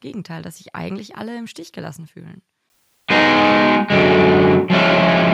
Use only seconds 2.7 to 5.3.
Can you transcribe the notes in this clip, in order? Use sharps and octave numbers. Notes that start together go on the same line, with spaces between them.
G#3 B3 D#4 G#4
F#2 D3 G#3
F3 G#3 C#4 E4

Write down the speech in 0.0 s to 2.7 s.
Gegenteil, dass sich eigentlich alle im Stich gelassen fühlen.